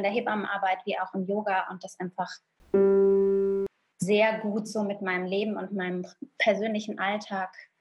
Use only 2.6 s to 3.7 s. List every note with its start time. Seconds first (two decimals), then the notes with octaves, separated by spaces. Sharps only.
2.74 G3